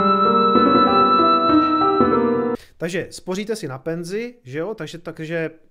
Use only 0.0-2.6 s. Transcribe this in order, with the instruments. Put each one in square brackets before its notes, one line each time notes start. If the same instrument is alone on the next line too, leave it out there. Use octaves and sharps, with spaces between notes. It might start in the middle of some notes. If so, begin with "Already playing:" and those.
Already playing: [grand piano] G3 G#3 [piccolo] E6
[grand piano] A#3
B3
C#4
B3
G4
E4
D#4
G4
B3
A#3